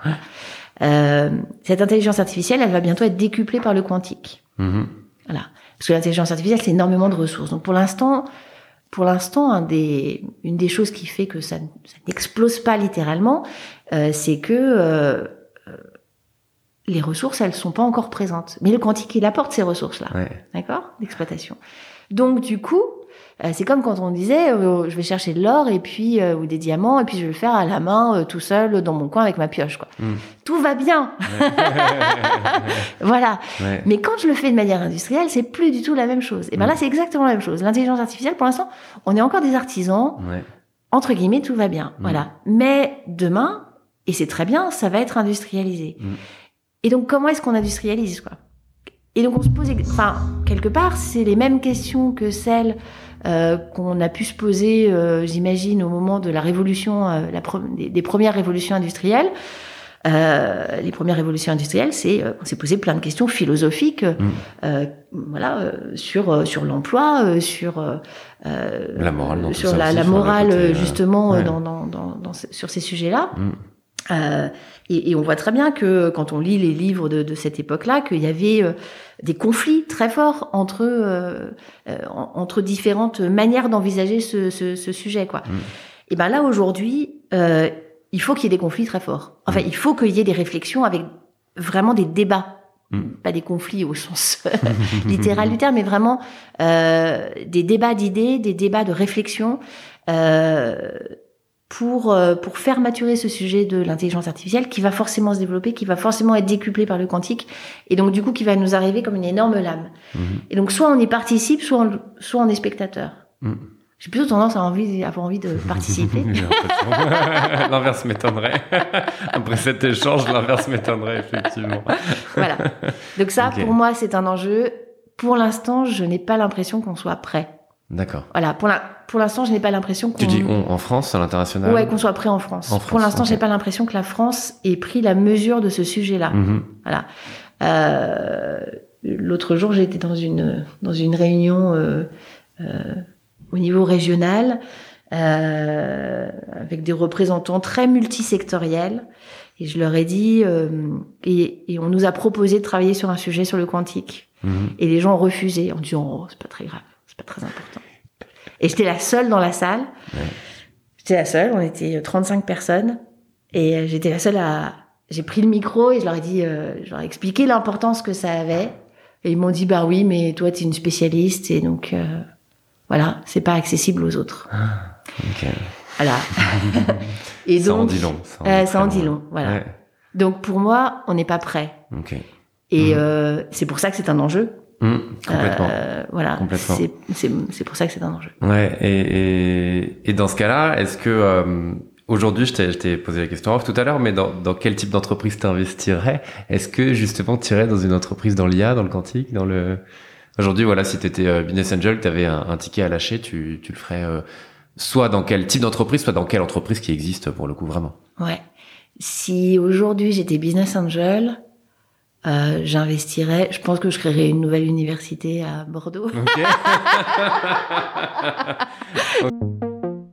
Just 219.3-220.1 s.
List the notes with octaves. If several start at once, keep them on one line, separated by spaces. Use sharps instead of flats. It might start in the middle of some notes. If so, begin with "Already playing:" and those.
Already playing: A#3
G#2
A#3
F3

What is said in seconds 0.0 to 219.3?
ouais. Euh, cette intelligence artificielle, elle va bientôt être décuplée par le quantique. Mhm. Voilà. Parce que l'intelligence artificielle, c'est énormément de ressources. Donc pour l'instant, pour l'instant, un des, une des choses qui fait que ça, ça n'explose pas littéralement, euh, c'est que euh, les ressources, elles sont pas encore présentes. Mais le quantique, il apporte ces ressources-là Ouais. d'accord, d'exploitation. Donc du coup, euh, c'est comme quand on disait, euh, je vais chercher de l'or et puis euh, ou des diamants et puis je vais le faire à la main, tout seul dans mon coin avec ma pioche, quoi. Mm. Tout va bien, voilà. Ouais. Mais quand je le fais de manière industrielle, c'est plus du tout la même chose. Et ben Mm. là, c'est exactement la même chose. L'intelligence artificielle, pour l'instant, on est encore des artisans, entre guillemets, tout va bien, Mm. voilà. Mais demain, et c'est très bien, ça va être industrialisé. Et donc, comment est-ce qu'on industrialise, quoi? Et donc, on se pose, enfin, quelque part, c'est les mêmes questions que celles euh, qu'on a pu se poser, euh, j'imagine, au moment de la révolution, euh, la pre- des, des premières révolutions industrielles. Euh, les premières révolutions industrielles, c'est euh, on s'est posé plein de questions philosophiques, Mm. euh, voilà, euh, sur euh, sur l'emploi, euh, sur La morale dans tout sur ça la, aussi, la sur le morale côté, justement ouais. dans, dans, dans, sur ces sujets-là. Mm. Euh, et, et on voit très bien que quand on lit les livres de, de cette époque-là, qu'il y avait euh, des conflits très forts entre euh, euh, en- entre différentes manières d'envisager ce, ce, ce sujet, quoi. Mm. Et ben là aujourd'hui, il faut qu'il y ait des conflits très forts. Enfin, Mm. il faut qu'il y ait des réflexions avec vraiment des débats, Mm. pas des conflits au sens littéral du terme, mais vraiment euh, des débats d'idées, des débats de réflexion. Euh, pour, euh, pour faire maturer ce sujet de l'intelligence artificielle qui va forcément se développer, qui va forcément être décuplé par le quantique, et donc du coup qui va nous arriver comme une énorme lame. Mhm. Et donc soit on y participe, soit on, soit on est spectateur. Mm. J'ai plutôt tendance à envie, avoir envie de participer. L'inverse m'étonnerait. Après cet échange, l'inverse m'étonnerait, effectivement. voilà. Donc ça, pour moi, c'est un enjeu. Pour l'instant, je n'ai pas l'impression qu'on soit prêt. D'accord. Voilà. Pour la, pour l'instant, je n'ai pas l'impression qu'on. Tu dis on en France, à l'international Ouais, qu'on soit prêt en France. En pour France, l'instant, ok. j'ai pas l'impression que la France ait pris la mesure de ce sujet-là. Mhm. Voilà. Euh, L'autre jour, j'étais dans une dans une réunion euh, euh, au niveau régional euh, avec des représentants très multisectoriels. Et je leur ai dit, euh, et, et on nous a proposé de travailler sur un sujet sur le quantique. Mhm. Et les gens ont refusé en disant, oh, c'est pas très grave, c'est pas très important. Et j'étais la seule dans la salle. Ouais. J'étais la seule, on était 35 personnes. Et euh, j'étais la seule à... J'ai pris le micro et je leur ai dit, euh, je leur ai expliqué l'importance que ça avait. Et ils m'ont dit, bah oui, mais toi, tu es une spécialiste. Et donc, euh, voilà, c'est pas accessible aux autres. Ok. Voilà. et ça en donc, dit long. Ça en euh, dit ça en très dit long. voilà. Ouais. Donc, pour moi, on n'est pas prêt. Et Mhm. euh, c'est pour ça que c'est un enjeu. Mhm, complètement. Euh, voilà. Complètement. C'est- C'est c'est pour ça que c'est un enjeu. Ouais, et, et, et dans ce cas-là, est-ce que euh, aujourd'hui, je t'ai- je t'ai posé la question off tout à l'heure, mais dans, dans quel type d'entreprise t'investirais? Est-ce que justement tu irais dans une entreprise dans l'IA, dans le quantique, dans le? Aujourd'hui, voilà, si t'étais euh, business angel, t'avais un, un ticket à lâcher, tu, tu le ferais euh, soit dans quel type d'entreprise, soit dans quelle entreprise qui existe pour le coup vraiment? Ouais. Si aujourd'hui j'étais business angel, euh, j'investirais. Je pense que je créerais une nouvelle université à Bordeaux. Ok. Ok.